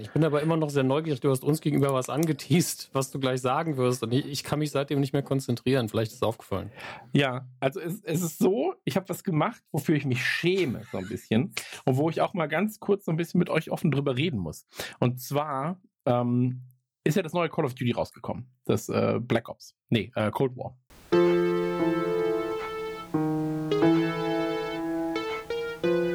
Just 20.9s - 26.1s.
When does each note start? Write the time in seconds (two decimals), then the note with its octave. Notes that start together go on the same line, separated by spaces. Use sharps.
21.12 F3 A4
21.79 E3
23.14 D#3
23.71 G#4
23.82 E3 A4
25.16 A4
25.50 A#4
25.84 F3 B4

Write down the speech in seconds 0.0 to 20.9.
Ich bin aber immer noch sehr neugierig. Du hast uns gegenüber was angeteased, was du gleich sagen wirst. Und ich, ich kann mich seitdem nicht mehr konzentrieren. Vielleicht ist es aufgefallen. Ja, also es, es ist so, ich habe was gemacht, wofür ich mich schäme so ein bisschen. Und wo ich auch mal ganz kurz so ein bisschen mit euch offen drüber reden muss. Und zwar ähm, ist ja das neue Call of Duty rausgekommen. Das äh, Black Ops. Nee, äh, Cold War.